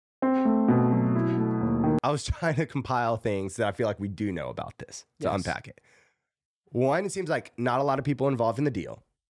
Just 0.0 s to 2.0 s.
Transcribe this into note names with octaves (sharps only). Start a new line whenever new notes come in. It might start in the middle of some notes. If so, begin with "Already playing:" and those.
C4
A3
B2
F#3
E4
A3
D#2
D#3